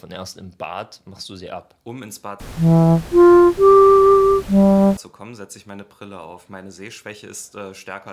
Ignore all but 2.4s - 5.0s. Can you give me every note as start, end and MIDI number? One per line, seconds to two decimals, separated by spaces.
2.57 2.94 52
3.13 3.48 65
3.58 4.38 67
4.49 4.90 55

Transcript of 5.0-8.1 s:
zu kommen, setze ich meine Brille auf. Meine Sehschwäche ist äh, stärker,